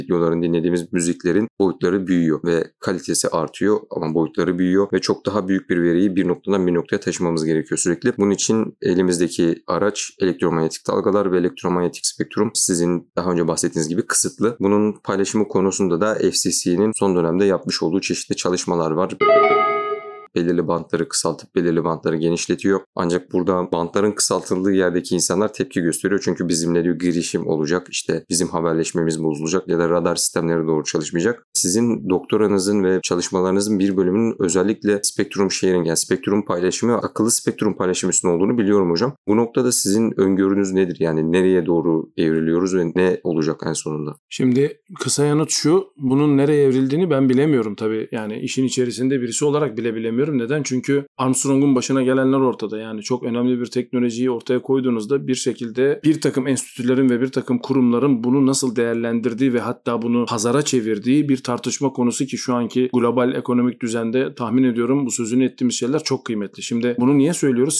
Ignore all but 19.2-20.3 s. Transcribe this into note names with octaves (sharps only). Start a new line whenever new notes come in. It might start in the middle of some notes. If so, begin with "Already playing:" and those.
G#4
E5
G#4
F#5
G#4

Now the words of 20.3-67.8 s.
Belirli bantları kısaltıp belirli bantları genişletiyor. Ancak burada bantların kısaltıldığı yerdeki insanlar tepki gösteriyor. Çünkü bizimle diyor girişim olacak. İşte bizim haberleşmemiz bozulacak ya da radar sistemleri doğru çalışmayacak. Sizin doktoranızın ve çalışmalarınızın bir bölümünün özellikle spektrum sharing yani spektrum paylaşımı akıllı spektrum paylaşımı üstüne olduğunu biliyorum hocam. Bu noktada sizin öngörünüz nedir? Yani nereye doğru evriliyoruz ve ne olacak en sonunda? Şimdi kısa yanıt şu. Bunun nereye evrildiğini ben bilemiyorum tabii. Yani işin içerisinde birisi olarak bile bilemiyorum. Neden? Çünkü Armstrong'un başına gelenler ortada. Yani çok önemli bir teknolojiyi ortaya koyduğunuzda bir şekilde bir takım enstitülerin ve bir takım kurumların bunu nasıl değerlendirdiği ve hatta bunu pazara çevirdiği bir tartışma konusu ki şu anki global ekonomik düzende tahmin ediyorum bu sözünü ettiğimiz şeyler çok kıymetli. Şimdi bunu niye söylüyoruz?